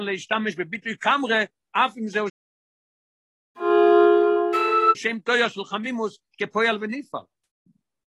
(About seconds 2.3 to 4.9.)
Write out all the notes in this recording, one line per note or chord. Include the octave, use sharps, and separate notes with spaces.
F4 G#4
A4 E6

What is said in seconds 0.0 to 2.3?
להשתמש בביטוי קמרה, אף אם זהו